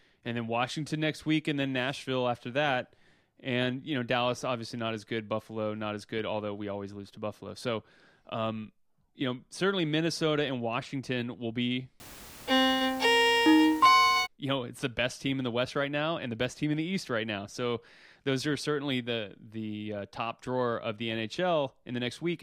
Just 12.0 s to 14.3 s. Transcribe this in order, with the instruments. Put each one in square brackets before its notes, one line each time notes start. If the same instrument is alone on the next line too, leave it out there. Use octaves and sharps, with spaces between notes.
[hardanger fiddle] C4
A#4
[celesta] D#4
[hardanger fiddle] F#5 [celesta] C6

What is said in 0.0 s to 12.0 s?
and then Washington next week, and then Nashville after that. And you know, Dallas obviously not as good, Buffalo not as good, although we always lose to Buffalo. So, um, you know, certainly Minnesota and Washington will be.